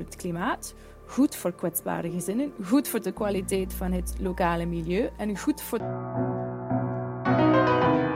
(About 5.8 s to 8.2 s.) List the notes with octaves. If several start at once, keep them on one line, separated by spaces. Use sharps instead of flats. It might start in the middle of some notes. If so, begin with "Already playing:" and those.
Already playing: C2 B2 F#3
C2 B2 F#3
C2 B2 F#3
C2 B2 F#3 F#4
D#4
C5
B4
E2 C3 D#3 B4